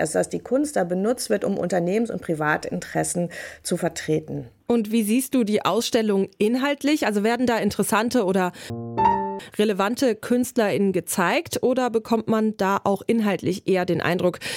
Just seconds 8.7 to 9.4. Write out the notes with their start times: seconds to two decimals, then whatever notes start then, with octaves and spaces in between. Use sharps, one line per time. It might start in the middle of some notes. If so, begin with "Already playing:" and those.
Already playing: A#2
8.97 G3 A5
9.05 A#5
9.12 A5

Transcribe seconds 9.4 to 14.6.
relevante KünstlerInnen gezeigt oder bekommt man da auch inhaltlich eher den Eindruck,